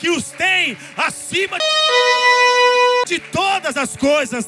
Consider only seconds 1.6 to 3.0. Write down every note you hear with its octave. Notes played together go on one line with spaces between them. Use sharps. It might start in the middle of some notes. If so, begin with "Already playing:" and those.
Already playing: D#5
B4